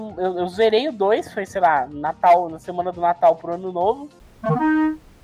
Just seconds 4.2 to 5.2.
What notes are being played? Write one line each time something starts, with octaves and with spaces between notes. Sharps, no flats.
A3
D#3
B3
D#4